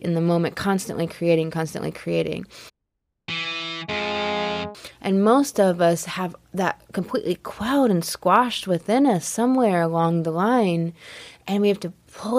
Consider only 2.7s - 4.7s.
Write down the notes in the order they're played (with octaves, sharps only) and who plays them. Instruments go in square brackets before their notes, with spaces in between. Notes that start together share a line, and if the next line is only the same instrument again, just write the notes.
[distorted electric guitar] E3
[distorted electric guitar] F2 F3 [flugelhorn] G#3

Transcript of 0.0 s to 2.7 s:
in the moment constantly creating constantly creating.